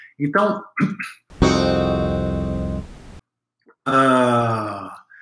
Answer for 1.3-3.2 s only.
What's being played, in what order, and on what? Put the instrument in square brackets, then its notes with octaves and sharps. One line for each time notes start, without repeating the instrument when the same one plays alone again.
[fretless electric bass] C2 F2 [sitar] C4 D#4 F#4